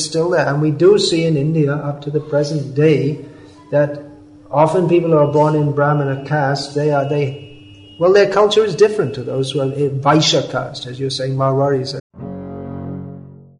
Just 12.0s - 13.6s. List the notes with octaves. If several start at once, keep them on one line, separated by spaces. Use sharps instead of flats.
F#1 C#3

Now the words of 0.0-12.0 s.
still there. And we do see in India up to the present day that often people who are born in Brahmana caste, they are, they, well, their culture is different to those who are in Vaishya caste, as you're saying, Marwaris, are